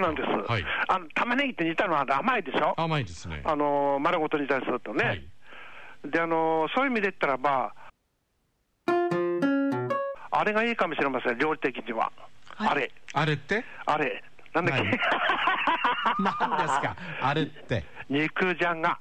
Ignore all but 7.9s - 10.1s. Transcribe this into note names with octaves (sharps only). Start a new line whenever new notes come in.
F4
F3
C#4
B2
C#5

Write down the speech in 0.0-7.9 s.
そうなんです。はい。あの玉ねぎって煮たのは甘いでしょ？甘いですね。あの丸ごと煮たりするとね。はいで、あのそういう意味で言ったらば、